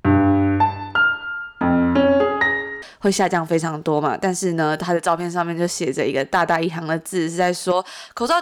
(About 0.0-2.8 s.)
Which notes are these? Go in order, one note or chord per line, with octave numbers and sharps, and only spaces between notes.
G2
A5
F6
F2
C#4
G#4
A#6